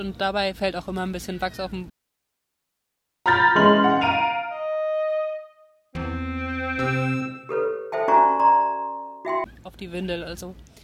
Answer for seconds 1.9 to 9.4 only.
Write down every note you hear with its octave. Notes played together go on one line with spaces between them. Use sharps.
A#5 B5 F6 G6 A6 A#6
E3 G#3 C#4 C6 F6 F#7
F#5
F5 A#5 D7 D#7 F7
D#5
E2 C4
C3 E6
G4 A4 B4 C#5
A4 C5 E5 G5 A5
C#4 F#4 D5 G#5 A#5 C#6
D5 A#5 C6
F#4 E5 G5 C6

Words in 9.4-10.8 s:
auf die Windel. Also